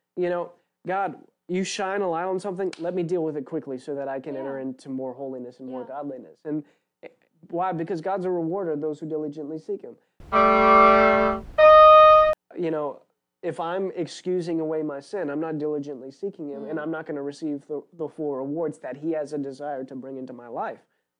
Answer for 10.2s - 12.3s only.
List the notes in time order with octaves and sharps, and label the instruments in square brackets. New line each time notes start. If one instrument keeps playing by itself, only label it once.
[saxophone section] G3 A3
D#5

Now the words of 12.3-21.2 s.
You know, if I'm excusing away my sin, I'm not diligently seeking Him, and I'm not going to receive the, the full rewards that He has a desire to bring into my life.